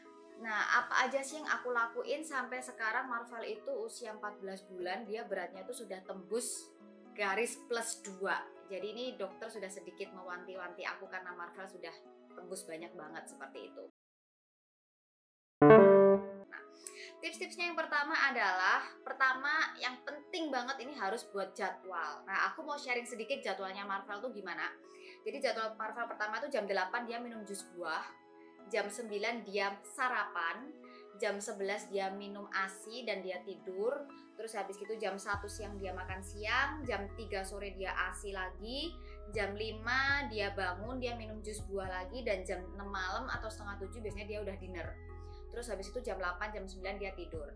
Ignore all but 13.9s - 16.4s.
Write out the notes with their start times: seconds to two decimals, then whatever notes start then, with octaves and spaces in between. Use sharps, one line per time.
15.62 D3
15.70 A3
15.78 G3